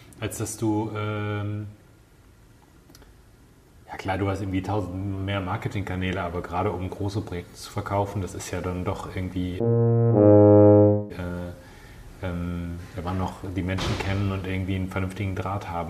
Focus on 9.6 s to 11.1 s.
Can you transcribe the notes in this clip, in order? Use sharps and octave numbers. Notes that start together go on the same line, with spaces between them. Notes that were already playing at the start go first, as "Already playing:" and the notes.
Already playing: A#2
G#2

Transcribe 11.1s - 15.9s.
Äh, ähm, man noch die Menschen kennen und irgendwie einen vernünftigen Draht haben.